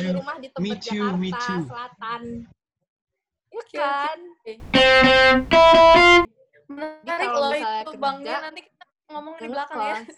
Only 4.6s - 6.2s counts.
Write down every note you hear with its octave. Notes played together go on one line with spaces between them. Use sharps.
C4
C4
E4
E4
F4